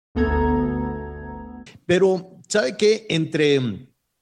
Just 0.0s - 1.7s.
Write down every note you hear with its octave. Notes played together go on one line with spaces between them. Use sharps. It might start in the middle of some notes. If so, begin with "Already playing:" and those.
G1 D2 B3 A4 A#5 G#6